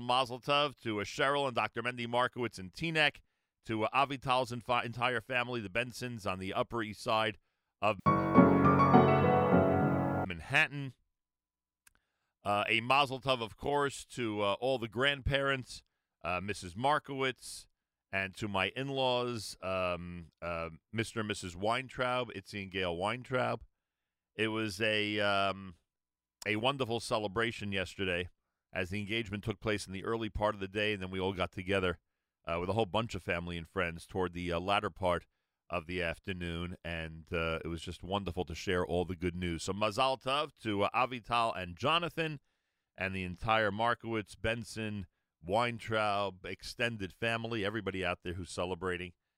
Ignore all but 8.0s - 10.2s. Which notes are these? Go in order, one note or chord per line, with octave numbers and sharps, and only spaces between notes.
F#1 C#6
F#2 C#3 F#3 A3 C#6
F#1 D6
C#6
F#2 C#3 F#3 A3 F#5
E5
F#1 B4
F#2 C#3 F#3 A3
F#1